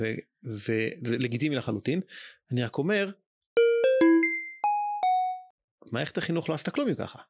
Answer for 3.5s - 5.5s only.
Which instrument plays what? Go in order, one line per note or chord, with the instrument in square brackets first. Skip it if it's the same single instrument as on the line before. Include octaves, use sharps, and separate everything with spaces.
[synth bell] A#4
C5
E4
C7
G#5
F#5